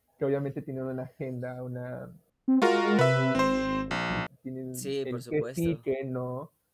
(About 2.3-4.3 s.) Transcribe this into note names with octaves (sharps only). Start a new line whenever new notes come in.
C4
G#3 F4 F#4 A#4
C3 B4 E5
G#1 C4 C5
A#1
B1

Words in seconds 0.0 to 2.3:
que obviamente tienen una agenda, una